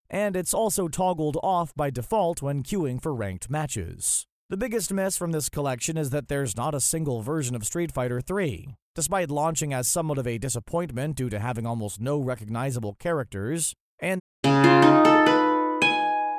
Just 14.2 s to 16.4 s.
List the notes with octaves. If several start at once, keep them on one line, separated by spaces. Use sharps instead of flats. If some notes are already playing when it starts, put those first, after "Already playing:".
C#3
F4
D#4
A4
B4
G#5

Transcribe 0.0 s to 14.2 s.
And it's also toggled off by default when queuing for ranked matches. The biggest miss from this collection is that there's not a single version of Street Fighter 3. Despite launching as somewhat of a disappointment due to having almost no recognizable characters, and